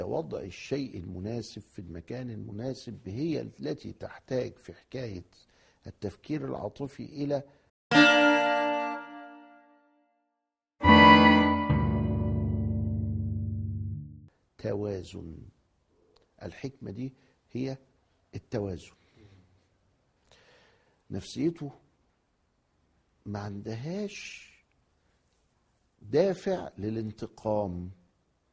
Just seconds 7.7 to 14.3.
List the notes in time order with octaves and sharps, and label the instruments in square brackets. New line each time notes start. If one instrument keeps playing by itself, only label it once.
[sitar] A#3 D4
[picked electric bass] F2 A3 [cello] D#3 B4 [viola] D4 B5
[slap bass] D2 G2 A#2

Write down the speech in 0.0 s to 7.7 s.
وضع الشيء المناسب في المكان المناسب هي التي تحتاج في حكاية التفكير العاطفي إلى